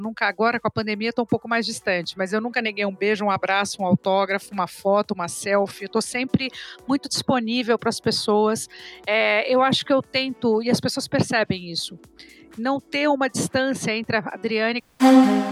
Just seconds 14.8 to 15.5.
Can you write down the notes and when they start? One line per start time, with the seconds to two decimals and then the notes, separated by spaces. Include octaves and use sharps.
15.01 C4
15.23 G#3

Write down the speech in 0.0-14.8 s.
nunca agora com a pandemia estou um pouco mais distante, mas eu nunca neguei um beijo, um abraço, um autógrafo uma foto, uma selfie. Eu estou sempre muito disponível para as pessoas. É, eu acho que eu tento, e as pessoas percebem isso, não ter uma distância entre a Adriane